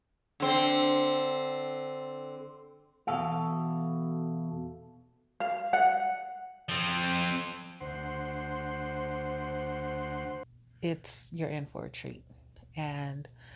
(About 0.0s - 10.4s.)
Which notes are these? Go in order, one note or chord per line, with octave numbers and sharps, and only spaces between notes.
D3 C4
E2 B2 A4 F5
F5
F#5
F3 C4
D2 C5 F#5 C6